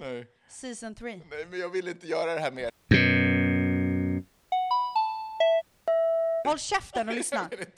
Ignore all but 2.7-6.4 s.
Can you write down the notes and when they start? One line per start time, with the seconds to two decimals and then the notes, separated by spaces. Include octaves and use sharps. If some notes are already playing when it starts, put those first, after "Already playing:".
2.91 F#2 B2
4.52 F#5
4.71 B5
4.96 A5
5.40 E5
5.88 E5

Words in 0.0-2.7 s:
Nej. Season 3. Nej, men jag vill inte göra det här mer.